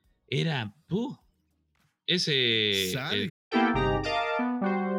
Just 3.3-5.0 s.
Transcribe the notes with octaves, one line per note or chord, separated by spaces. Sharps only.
A#3 B3 E4 G4 A4 G5
G1 C3 D#4 G4 G#4 A#5
A#4 D#5 F5 A5 D6
B3
G3 F#4 C5